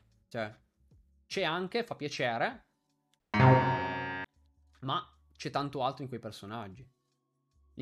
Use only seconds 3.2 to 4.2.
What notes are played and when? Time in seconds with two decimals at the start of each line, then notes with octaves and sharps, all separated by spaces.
3.34 G#2
3.40 F#2 C3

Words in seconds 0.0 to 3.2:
Cioè, c'è anche, fa piacere,